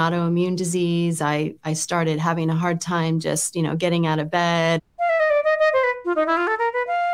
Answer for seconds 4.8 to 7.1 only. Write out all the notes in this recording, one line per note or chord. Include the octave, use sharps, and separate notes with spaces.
F5
E5
D#5
D5
D#5
D#5
C5
B4
F4
D#4
E4
F4
A4
A#4
B4
F5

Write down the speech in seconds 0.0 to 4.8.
autoimmune disease. I i started having a hard time just you know getting out of bed.